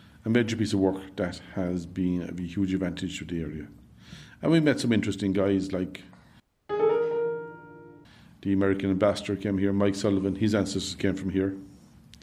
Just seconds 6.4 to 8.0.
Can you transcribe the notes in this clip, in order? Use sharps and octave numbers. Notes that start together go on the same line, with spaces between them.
G#4
A4
A#4
A#4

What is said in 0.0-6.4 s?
a major piece of work that has been a huge advantage to the area. And we met some interesting guys like